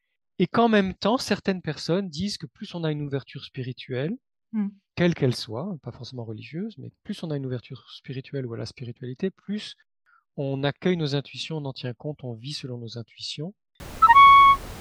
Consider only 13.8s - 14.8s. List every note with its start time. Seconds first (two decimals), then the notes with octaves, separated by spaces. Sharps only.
14.02 E6
14.08 A#5
14.14 C#6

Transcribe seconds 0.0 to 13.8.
et qu'en même temps, certaines personnes disent que plus on a une ouverture spirituelle, mmh. quelle qu'elle soit, pas forcément religieuse, mais plus on a une ouverture spirituelle ou à la spiritualité, plus on accueille nos intuitions, on en tient compte, on vit selon nos intuitions.